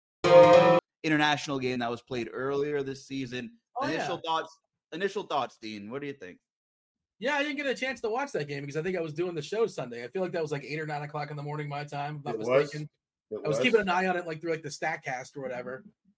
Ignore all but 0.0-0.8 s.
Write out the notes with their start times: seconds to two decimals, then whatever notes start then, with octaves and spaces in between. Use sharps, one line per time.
0.24 D#3 F3
0.43 F3
0.53 E3 F#3